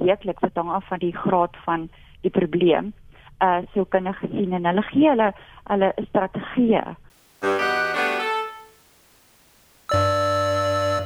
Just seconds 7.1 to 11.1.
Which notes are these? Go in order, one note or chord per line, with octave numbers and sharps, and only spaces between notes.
G2
E2 B3 F#4 G4 D#5 F#5
G3 A3 B3 D4 F#4
A4
G2 D5 E6